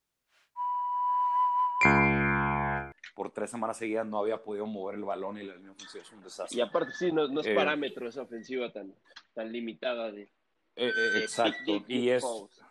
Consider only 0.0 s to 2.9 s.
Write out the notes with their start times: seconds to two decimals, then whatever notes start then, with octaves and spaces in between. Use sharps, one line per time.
0.57 B5
1.81 C#2 C7 D7